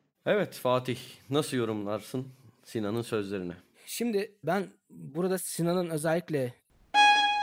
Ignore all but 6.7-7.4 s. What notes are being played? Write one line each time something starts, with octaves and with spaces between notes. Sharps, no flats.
G#5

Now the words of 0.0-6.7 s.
Evet Fatih nasıl yorumlarsın Sinan'ın sözlerini? Şimdi ben burada Sinan'ın özellikle